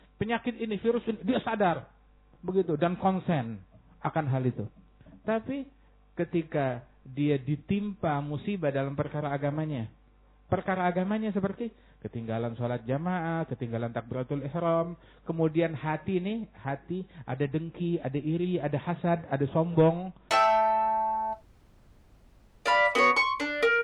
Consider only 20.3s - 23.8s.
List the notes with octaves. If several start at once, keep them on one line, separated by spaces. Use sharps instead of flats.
A3 E5 G5
D5 F5 B5
B3 F#4 C5 C#5
C6 C#6
D4
A#4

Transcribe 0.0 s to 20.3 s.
penyakit ini, virus ini, dia sadar. Begitu dan konsen akan hal itu. Tapi ketika dia ditimpa musibah dalam perkara agamanya, perkara agamanya seperti ketinggalan sholat jamaah, ketinggalan takbiratul ihram, kemudian hati ini, hati ada dengki, ada iri, ada hasad, ada sombong,